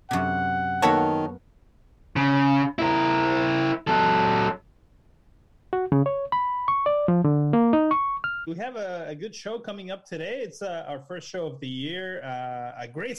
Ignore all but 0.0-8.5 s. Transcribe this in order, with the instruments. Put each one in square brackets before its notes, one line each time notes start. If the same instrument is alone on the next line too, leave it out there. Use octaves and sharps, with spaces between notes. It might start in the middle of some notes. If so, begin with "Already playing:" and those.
[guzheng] F#2 C3 [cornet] F#5
[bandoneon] D#3 [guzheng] A#3 B3 B4 [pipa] F#4 A4 C#5
[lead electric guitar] C#3
E4 A#4
F#3 A4
[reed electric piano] F#4
C#3
C#5
B5
C#6
D5
F3
D3
A#3
D#4
C#6
F6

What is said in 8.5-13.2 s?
We have a, a, good show coming up today. It's uh, our first show of the year. Uh, a great